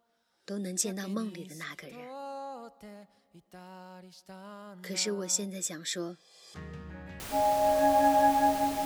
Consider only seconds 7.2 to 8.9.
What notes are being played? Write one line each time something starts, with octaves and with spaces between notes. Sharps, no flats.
C#4 D#5 G#5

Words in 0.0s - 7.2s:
都能见到梦里的那个人。可是我现在想说，